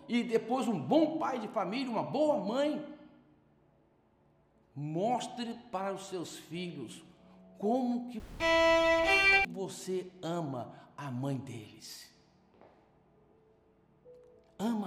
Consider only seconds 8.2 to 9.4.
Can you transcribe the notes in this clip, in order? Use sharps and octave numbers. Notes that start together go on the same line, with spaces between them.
E4
G4